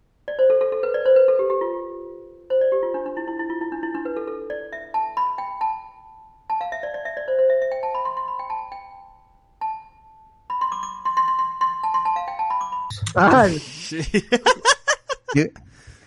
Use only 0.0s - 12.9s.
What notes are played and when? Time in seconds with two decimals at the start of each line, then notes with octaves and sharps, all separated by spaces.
0.28 D5
0.39 C5
0.50 A4
0.61 A4
0.72 A4
0.83 B4
0.94 D5
1.06 C5
1.16 B4
1.28 A4
1.39 G4
1.50 G4
1.61 F4
2.50 C5
2.61 D5
2.72 G4
2.83 F4
2.94 D4
3.06 D4
3.17 E4
3.28 E4
3.39 E4
3.50 F4
3.61 E4
3.72 D4
3.83 E4
3.95 D4
4.05 B4
4.17 A4
4.27 A4
4.50 D5
4.73 E5
4.94 A5
5.17 B5
5.38 G5
5.61 A5
6.50 A5
6.61 F5
6.72 E5
6.83 D5
6.94 D5
7.05 E5
7.17 D5
7.28 C5
7.39 C5
7.50 E5
7.62 E5
7.72 G5
7.83 A5
7.95 B5
8.05 C6
8.17 C6
8.28 B5
8.39 G5
8.50 A5
8.72 G5
9.61 A5
10.50 B5
10.61 C6
10.72 D6
10.83 D6
11.05 C6
11.17 C6
11.28 C6
11.39 C6
11.61 C6
11.83 A5
11.94 C6
12.05 A5
12.16 F5
12.28 G5
12.39 A5
12.50 B5
12.61 D6
12.72 B5